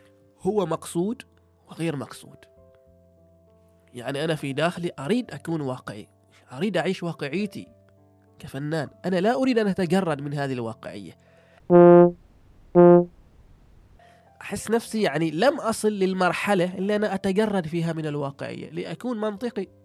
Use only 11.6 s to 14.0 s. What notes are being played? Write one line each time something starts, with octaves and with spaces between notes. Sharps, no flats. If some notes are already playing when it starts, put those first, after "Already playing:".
F3
F3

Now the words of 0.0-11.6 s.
هو مقصود وغير مقصود. يعني أنا في داخلي أريد أكون واقعي أريد أعيش واقعيتي. كفنان. أنا لا أريد أن أتجرد من هذه الواقعية.